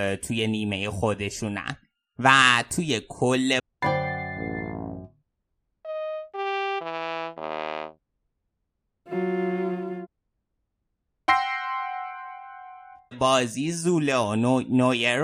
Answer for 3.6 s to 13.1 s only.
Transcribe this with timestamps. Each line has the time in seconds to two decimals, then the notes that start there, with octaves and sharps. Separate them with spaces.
3.82 F#2 D3 C5 D5 F#5 G5 A6 C7
4.36 A1
5.85 D#5
6.35 G4
6.81 E3
7.37 D#2
9.08 F#3 F4
11.28 F#5 G5 C6 E6 A#6 C7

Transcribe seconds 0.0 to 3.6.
توی نیمه خودشونن. و توی کل